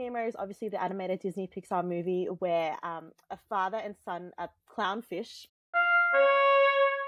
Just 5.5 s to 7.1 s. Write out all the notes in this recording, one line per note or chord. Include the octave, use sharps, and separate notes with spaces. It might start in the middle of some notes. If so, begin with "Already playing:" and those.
F5
C#5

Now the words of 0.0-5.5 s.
Nemo is obviously the animated Disney Pixar movie where um, a father and son, a clownfish,